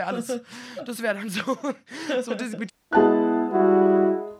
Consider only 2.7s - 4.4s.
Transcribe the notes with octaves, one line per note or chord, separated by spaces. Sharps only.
G#3 B3 E4 A5 F#6
G3 E4 F#4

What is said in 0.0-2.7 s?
wäre alles, das wäre dann so. so das, mit